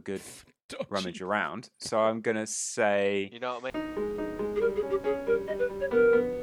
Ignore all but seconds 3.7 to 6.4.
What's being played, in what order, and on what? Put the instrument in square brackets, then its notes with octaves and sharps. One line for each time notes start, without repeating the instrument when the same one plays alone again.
[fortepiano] D#4
G#3
D#4
G#3
[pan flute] G#4
[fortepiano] G3 [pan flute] A#4
[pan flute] G#4
[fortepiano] C#4
[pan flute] G4
[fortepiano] C#4 [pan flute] G#4
[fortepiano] G3 [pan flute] A#4
[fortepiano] G3 [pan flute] D#5
[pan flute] B4
[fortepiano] G3
[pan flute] C#5
[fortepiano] B3 [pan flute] A#4
[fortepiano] B3